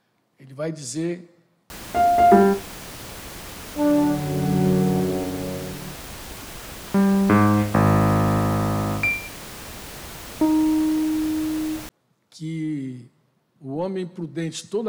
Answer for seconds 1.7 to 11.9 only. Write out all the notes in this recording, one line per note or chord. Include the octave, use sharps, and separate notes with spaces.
F5
F5
G3
D3 F#3 D4
F#2
G3
G#2
G#1
D7
D#4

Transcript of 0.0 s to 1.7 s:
Ele vai dizer